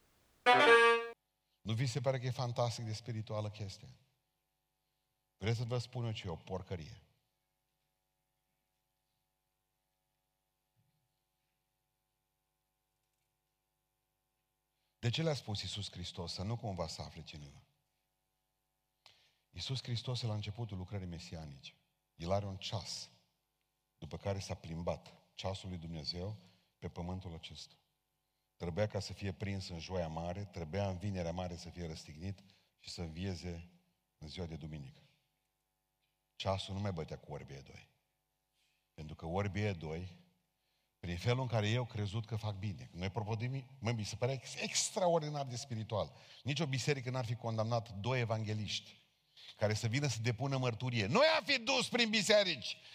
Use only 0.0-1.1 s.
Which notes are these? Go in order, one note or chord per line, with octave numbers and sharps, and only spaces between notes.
B3
C3
D4
A#3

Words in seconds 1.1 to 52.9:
Nu vi se pare că e fantastic de spirituală chestia? Vreți să vă spun eu ce e o porcărie. De ce le-a spus Iisus Hristos? Să nu cumva să afle cineva. Iisus Hristos e la începutul lucrării mesianice. El are un ceas, după care s-a plimbat ceasul lui Dumnezeu pe pământul acesta. Trebuia ca să fie prins în joia mare, trebuia în vinerea mare să fie răstignit și să învieze în ziua de duminică. Ceasul nu mai bătea cu orbie doi. Pentru că orbie doi Prin felul în care eu crezut că fac bine. Noi propodim, mă, mi se pare extraordinar de spiritual. Nici o biserică n-ar fi condamnat doi evangeliști care să vină să depună mărturie. Noi am fi dus prin biserici.